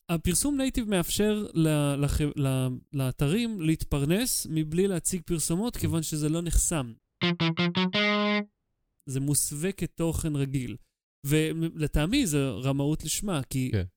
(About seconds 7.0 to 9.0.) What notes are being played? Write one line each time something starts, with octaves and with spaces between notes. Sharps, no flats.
F3
E3
F3
F#3
G#3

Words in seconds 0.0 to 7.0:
הפרסום native מאפשר ל- לח- ל- לאתרים להתפרנס מבלי להציג פרסומות, כיוון שזה לא נחסם,